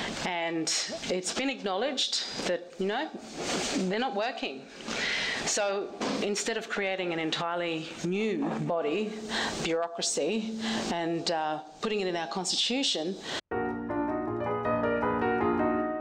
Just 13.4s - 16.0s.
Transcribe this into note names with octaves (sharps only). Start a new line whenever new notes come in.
A#1 F#4 A#4
A#1 D4 F4
D#4 F#4
A#2 F4 G#4
D5
G#4 B4
A#1 B4 D#5
A#4 D5
A#1 G#4 B4
F#4 A#4
A#1 F4 G#4
D#4 F#4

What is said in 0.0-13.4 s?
and it's been acknowledged that, you know, they're not working. So instead of creating an entirely new body, bureaucracy, and uh, putting it in our constitution